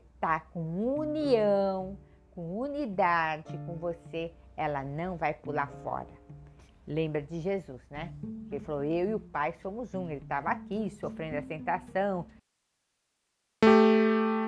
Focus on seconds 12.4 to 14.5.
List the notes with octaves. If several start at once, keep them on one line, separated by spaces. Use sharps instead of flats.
A3 G4